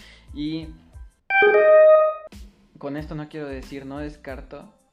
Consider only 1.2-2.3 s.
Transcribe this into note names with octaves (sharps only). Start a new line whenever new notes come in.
G5
G#4
D#5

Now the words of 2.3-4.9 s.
con esto no quiero decir, no descarto